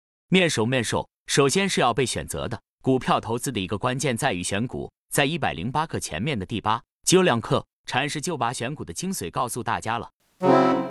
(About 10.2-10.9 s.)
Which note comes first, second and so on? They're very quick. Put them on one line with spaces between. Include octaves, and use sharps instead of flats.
F#3 C#3 C4 E4